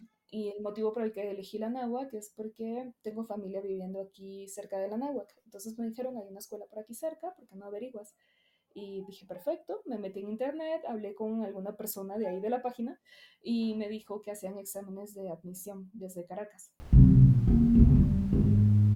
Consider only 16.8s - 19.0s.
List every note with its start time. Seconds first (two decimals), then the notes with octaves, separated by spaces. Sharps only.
16.93 C3 F#3
17.11 A#2
17.47 A#3
17.75 E2 C#3
17.95 G3
18.33 G#2